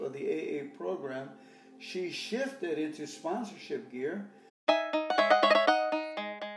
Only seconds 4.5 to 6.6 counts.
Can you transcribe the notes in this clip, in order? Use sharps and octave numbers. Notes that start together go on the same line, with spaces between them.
D#4 E5 G#5
D#4
F#5
G#3 C#5 E5
D#5 F#5
G#3 C#5 E5
D#5
C#5 E5
D#4 D#5 F#5
D#4
G#3
G#3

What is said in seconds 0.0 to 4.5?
of the AA program, she shifted into sponsorship gear